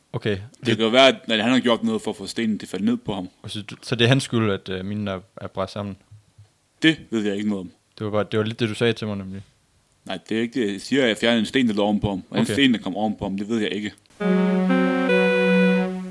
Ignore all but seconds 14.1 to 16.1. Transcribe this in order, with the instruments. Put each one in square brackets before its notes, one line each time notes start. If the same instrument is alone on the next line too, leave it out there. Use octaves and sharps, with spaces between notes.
[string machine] F#3 [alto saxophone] G#3
[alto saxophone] C4
B4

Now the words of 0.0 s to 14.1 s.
Okay, Det kan jo være, at han har gjort noget for at få stenen til at falde ned på ham. og så, så det er hans skyld, at øh, mine er, er bræt sammen. Det ved jeg ikke noget om. Det var, bare, det var lidt det, du sagde til mig nemlig. Nej, det er ikke det. Jeg siger, at jeg fjerner en sten, der lå ovenpå ham. Og en Okay. sten, der kom ovenpå ham, det ved jeg ikke.